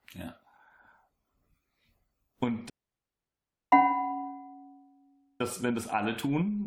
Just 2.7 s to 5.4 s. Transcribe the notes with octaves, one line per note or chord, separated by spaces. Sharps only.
C#4 F#5 B5